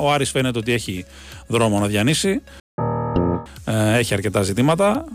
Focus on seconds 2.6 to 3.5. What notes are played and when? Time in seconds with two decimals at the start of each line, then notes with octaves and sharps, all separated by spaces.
2.78 D#1
3.16 F2